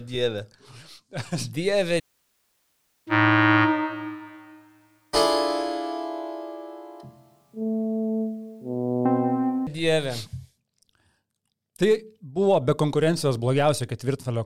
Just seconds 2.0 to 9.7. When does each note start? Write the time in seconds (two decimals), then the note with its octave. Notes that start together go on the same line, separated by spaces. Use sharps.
3.09 A2 D#4
5.14 D4 E4 F4 G#4 A4
7.56 A3
8.64 B2
9.05 C4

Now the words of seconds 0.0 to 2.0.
dieve. Dieve,